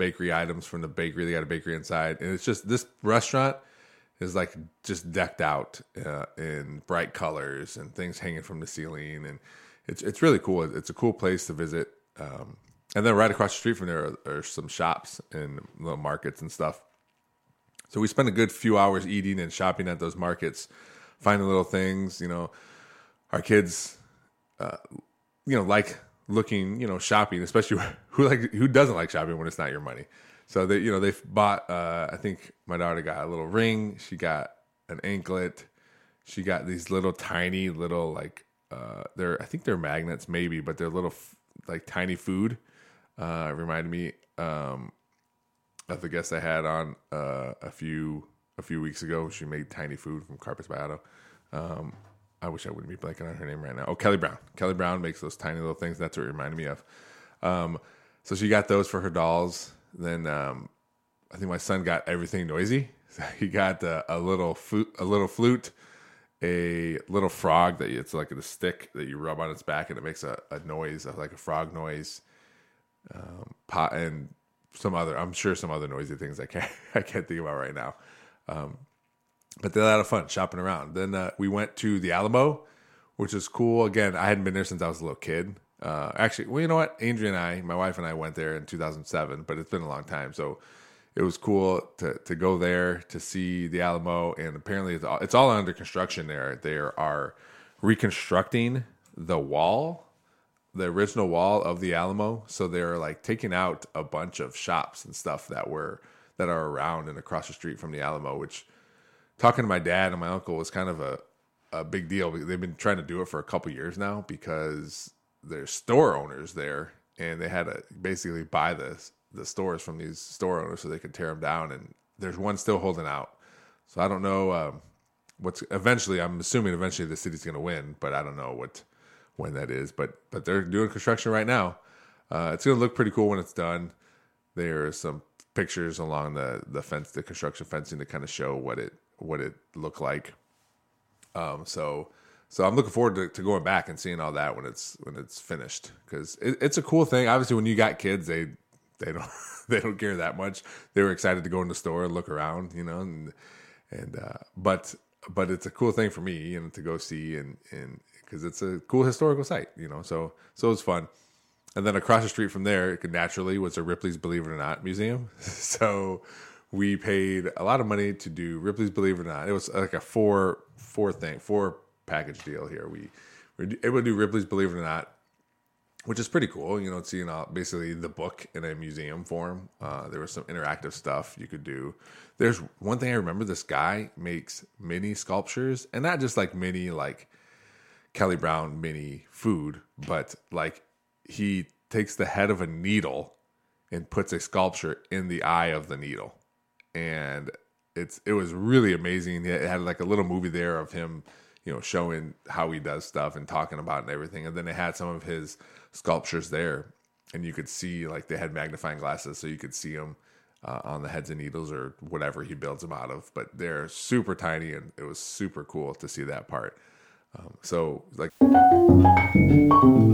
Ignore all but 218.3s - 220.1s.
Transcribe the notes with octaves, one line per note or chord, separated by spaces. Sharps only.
C#4
F#5
F4
F#2
G#5
C#7
F#1
D3
C#6
C3
A2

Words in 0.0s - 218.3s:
bakery items from the bakery. They got a bakery inside, and it's just this restaurant is like just decked out uh, in bright colors and things hanging from the ceiling, and it's it's really cool. It's a cool place to visit. Um, and then right across the street from there are, are some shops and little markets and stuff. So we spent a good few hours eating and shopping at those markets, finding little things. You know, our kids, uh, you know, like looking, you know, shopping, especially who like who doesn't like shopping when it's not your money. So they, you know, they bought. Uh, I think my daughter got a little ring. She got an anklet. She got these little tiny little like uh, they're I think they're magnets maybe, but they're little like tiny food. Uh, reminded me. Um, of the guest I had on uh, a few a few weeks ago. She made tiny food from Carpets by. Um, I wish I wouldn't be blanking on her name right now. Oh, Kelly Brown. Kelly Brown makes those tiny little things. That's what it reminded me of. Um, so she got those for her dolls. Then um, I think my son got everything noisy. So he got uh, a little flute, a little flute, a little frog that it's like a stick that you rub on its back and it makes a, a noise, like a frog noise. Um, pot and some other I'm sure some other noisy things I can't I can't think about right now. Um, but they had a lot of fun shopping around. Then uh, we went to the Alamo, which is cool. Again, I hadn't been there since I was a little kid. Uh, actually, well, you know what? Andrea and I, my wife and I, went there in 2007, but it's been a long time, so it was cool to to go there to see the Alamo. And apparently, it's all, it's all under construction there. They are reconstructing the wall the original wall of the Alamo. So they're like taking out a bunch of shops and stuff that were that are around and across the street from the Alamo. Which talking to my dad and my uncle was kind of a a big deal. They've been trying to do it for a couple years now because there's store owners there, and they had to basically buy the the stores from these store owners so they could tear them down. And there's one still holding out. So I don't know um, what's eventually. I'm assuming eventually the city's going to win, but I don't know what when that is. But but they're doing construction right now. Uh, it's going to look pretty cool when it's done. There are some pictures along the the fence, the construction fencing to kind of show what it what it looked like. Um, so so I'm looking forward to, to going back and seeing all that when it's when it's finished because it, it's a cool thing. Obviously, when you got kids, they they don't they don't care that much. They were excited to go in the store and look around, you know, and and uh, but but it's a cool thing for me, you know, to go see and and because it's a cool historical site, you know. So so it's fun. And then across the street from there, it could naturally, was a Ripley's Believe It or Not museum. so we paid a lot of money to do Ripley's Believe It or Not. It was like a four four thing four package deal here. We were able to do Ripley's Believe It or Not, which is pretty cool. You know, seeing all, basically the book in a museum form. Uh, there was some interactive stuff you could do. There's one thing I remember. This guy makes mini sculptures, and not just like mini like Kelly Brown mini food, but like he takes the head of a needle and puts a sculpture in the eye of the needle, and it's it was really amazing. It had like a little movie there of him, you know, showing how he does stuff and talking about and everything. And then they had some of his sculptures there, and you could see like they had magnifying glasses, so you could see them uh, on the heads and needles or whatever he builds them out of. But they're super tiny, and it was super cool to see that part. Um, so, like